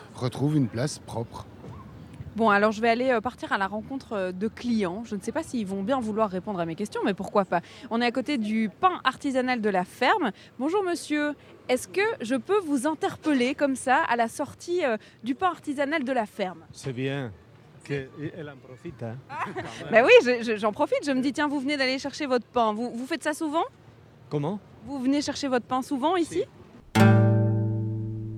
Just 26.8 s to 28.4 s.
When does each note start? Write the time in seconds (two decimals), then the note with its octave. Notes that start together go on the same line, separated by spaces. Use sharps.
26.95 A2 G3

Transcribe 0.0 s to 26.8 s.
retrouvent une place propre. Bon, alors je vais aller euh, partir à la rencontre euh, de clients. Je ne sais pas s'ils vont bien vouloir répondre à mes questions, mais pourquoi pas. On est à côté du pain artisanal de la ferme. Bonjour monsieur, est-ce que je peux vous interpeller comme ça à la sortie euh, du pain artisanal de la ferme? C'est bien. qu'elle en profite. Hein. Ben oui, je- je- j'en profite. Je me dis, tiens, vous venez d'aller chercher votre pain. Vous, vous faites ça souvent? Comment? Vous venez chercher votre pain souvent ici?